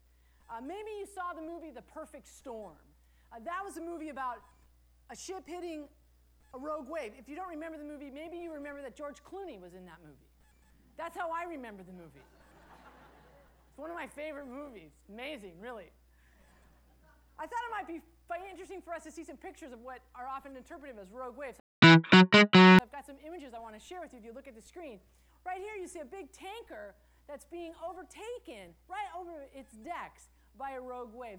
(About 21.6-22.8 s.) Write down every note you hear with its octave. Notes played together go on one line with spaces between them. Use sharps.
E3
F#3
G#3
F#3